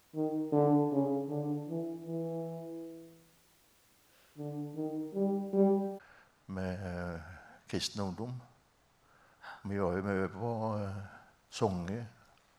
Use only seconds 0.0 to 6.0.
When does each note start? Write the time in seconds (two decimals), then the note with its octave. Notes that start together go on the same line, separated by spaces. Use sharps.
0.15 D#3
0.52 D3
0.92 C#3
1.29 D3
1.68 E3
2.06 E3
4.37 D3
4.75 D#3
5.14 G3
5.53 G3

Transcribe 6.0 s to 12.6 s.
med kristen ungdom. Vi var jo mye på eh, Songe.